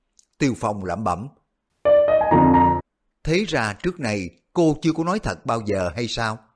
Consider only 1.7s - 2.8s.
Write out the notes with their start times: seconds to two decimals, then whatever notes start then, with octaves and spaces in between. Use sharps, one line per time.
1.85 D5
2.08 D#5
2.21 G#5
2.31 F2 D3 F3 A#5
2.54 A#5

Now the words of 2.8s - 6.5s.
thế ra trước này cô chưa có nói thật bao giờ hay sao,